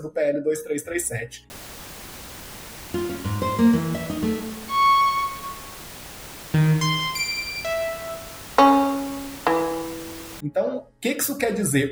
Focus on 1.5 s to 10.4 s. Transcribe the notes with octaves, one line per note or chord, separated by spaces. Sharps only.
F4
C#4
G#2
C5
A#3
E3
E5
D#4
A3
C#6
D#3
C6
D7
E5
C#4
E3